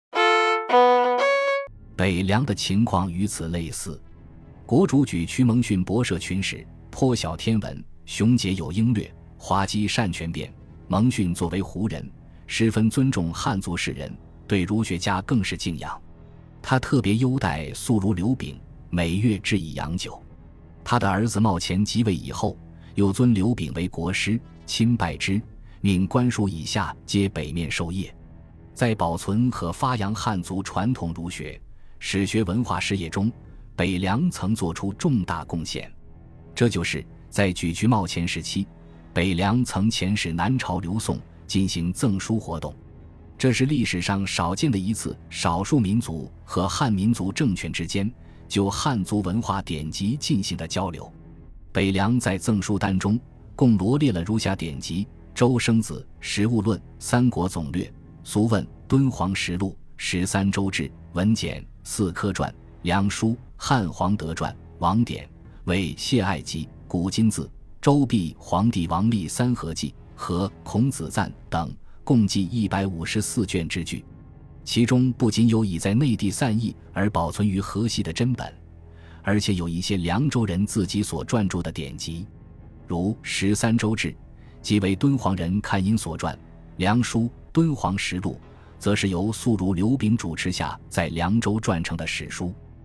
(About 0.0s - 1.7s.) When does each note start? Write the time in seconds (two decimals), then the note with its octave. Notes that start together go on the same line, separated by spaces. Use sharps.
0.14 F4 A4
0.69 B3
1.18 C#5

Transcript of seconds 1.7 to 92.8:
北凉的情况与此类似。国主举屈蒙逊博涉群史，颇晓天文，雄杰有英略。滑稽善权变，蒙逊作为胡人，十分尊重汉族士人，对儒学家更是敬仰。他特别优待素儒刘炳，每月置以洋酒。他的儿子茂乾即位以后，又尊刘炳为国师，亲拜之，命官属以下皆北面授业。在保存和发扬汉族传统儒学、史学文化事业中，北凉曾做出重大贡献。这就是在举渠冒前时期。北凉曾遣使南朝刘宋进行赠书活动，这是历史上少见的一次少数民族和汉民族政权之间就汉族文化典籍进行的交流。北凉在赠书单中共罗列了如下典籍：《周生子》《食物论》《三国总略》《俗问》《敦煌实录》《十三州志》《文简》《四科传》《梁书》《汉皇德传》《王典》《为谢爱集》《古今字》。周弼皇帝王立三合记和孔子赞等共计一百五十四卷之巨，其中不仅有已在内地散佚而保存于河西的真本，而且有一些凉州人自己所撰著的典籍，如《十三州志》即为敦煌人看音所撰，《梁书》《敦煌实录》则是由宿儒刘炳主持下在凉州撰成的史书。